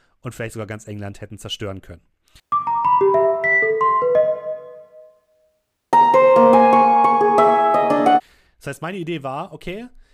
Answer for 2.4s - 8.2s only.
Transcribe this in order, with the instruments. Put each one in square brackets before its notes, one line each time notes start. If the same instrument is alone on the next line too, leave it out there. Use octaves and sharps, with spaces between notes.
[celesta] D6
A#5
B5
G4
E5
B6
A4
C6
B4
D#5
[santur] A#5
C5
A#3
G#5
C#6
C#6
G#4
E5
D#5
D4
F#5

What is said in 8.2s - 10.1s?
Das heißt, meine Idee war, okay,